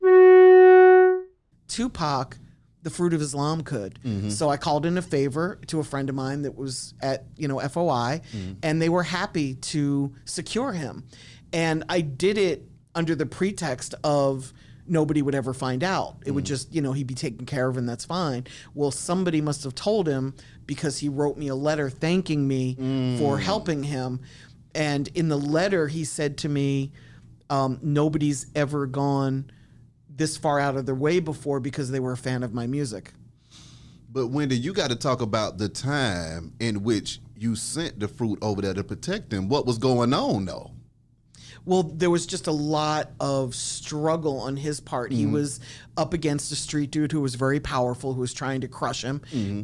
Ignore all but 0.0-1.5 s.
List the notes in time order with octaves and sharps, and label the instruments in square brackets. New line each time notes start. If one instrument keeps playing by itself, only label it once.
[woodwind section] F#4